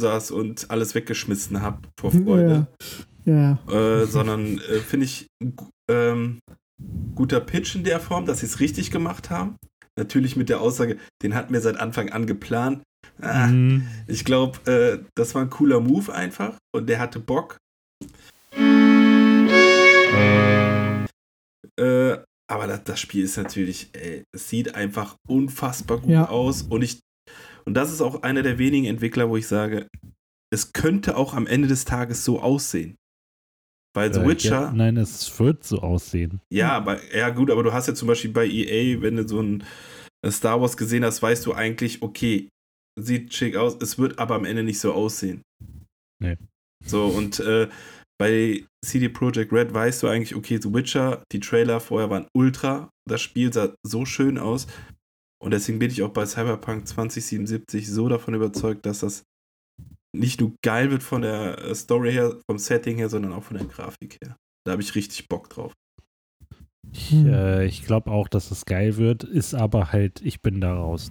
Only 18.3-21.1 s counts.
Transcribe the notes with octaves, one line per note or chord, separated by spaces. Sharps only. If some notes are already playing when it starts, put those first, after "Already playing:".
A3 C#4
F#4 C#5
G#2 C3